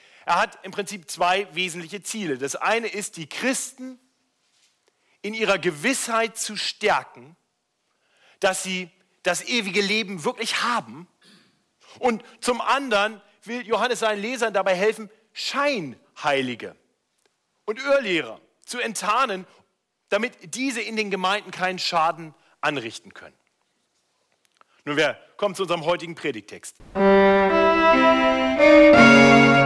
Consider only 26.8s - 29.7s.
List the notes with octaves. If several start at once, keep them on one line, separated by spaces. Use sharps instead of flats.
G3
E4
C4
D#4 D5
C#3 A#3 C#5 F5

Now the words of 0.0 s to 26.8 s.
Er hat im Prinzip zwei wesentliche Ziele. Das eine ist, die Christen in ihrer Gewissheit zu stärken, dass sie das ewige Leben wirklich haben. Und zum anderen will Johannes seinen Lesern dabei helfen, Scheinheilige und Irrlehrer zu enttarnen, damit diese in den Gemeinden keinen Schaden anrichten können. Nun, wir kommen zu unserem heutigen Predigtext.